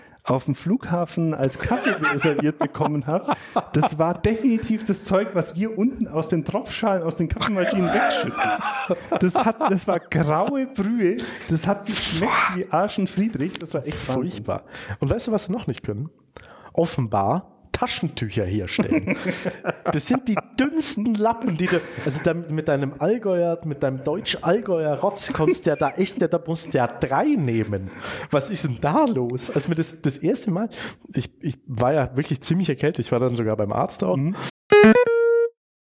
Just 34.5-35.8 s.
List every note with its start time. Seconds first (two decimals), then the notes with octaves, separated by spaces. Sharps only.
34.72 G#4
34.84 A3
34.95 B4
35.07 A#4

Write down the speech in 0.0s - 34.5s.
auf dem Flughafen als Kaffee serviert bekommen habe, das war definitiv das Zeug, was wir unten aus den Tropfschalen, aus den Kaffeemaschinen wegschütten. Das hat, das war graue Brühe. Das hat geschmeckt wie Arschen Friedrich. Das war echt Wahnsinn. furchtbar. Und weißt du, was sie noch nicht können? Offenbar Taschentücher herstellen. Das sind die dünnsten Lappen, die du, also mit deinem Allgäuer, mit deinem Deutsch-Allgäuer Rotz kommst der da echt, da musst der drei nehmen. Was ist denn da los? Als mir das, das erste Mal, ich, ich war ja wirklich ziemlich erkältet, ich war dann sogar beim Arzt auch,